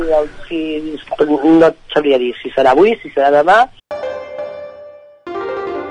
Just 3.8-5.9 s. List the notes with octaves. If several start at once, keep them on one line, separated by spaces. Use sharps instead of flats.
D5
C5
D5
F4
G4
A#4
C5
G4
F4
D4